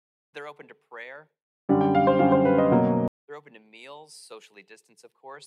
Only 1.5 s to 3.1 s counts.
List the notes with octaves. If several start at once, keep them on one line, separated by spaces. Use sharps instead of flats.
F#2 D3 G3
G5
F5
C5
F#2 D3 G3 F5
C5
B4
D#5
B2 F#3 A#3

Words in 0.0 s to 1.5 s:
They're open to prayer,